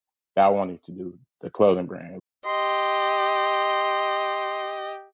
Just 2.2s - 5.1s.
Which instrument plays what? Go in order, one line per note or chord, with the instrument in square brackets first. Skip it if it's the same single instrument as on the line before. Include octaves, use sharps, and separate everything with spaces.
[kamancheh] G4 D#5 [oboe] C6